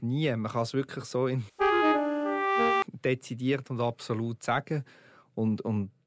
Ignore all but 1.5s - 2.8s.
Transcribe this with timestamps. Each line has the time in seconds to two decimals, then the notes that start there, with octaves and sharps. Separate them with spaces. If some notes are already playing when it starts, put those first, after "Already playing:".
1.60 G4 G#4
1.71 F4
1.82 D#4
1.93 D4
2.26 G4
2.58 A#3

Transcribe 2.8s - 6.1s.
dezidiert und absolut sagen. Und, und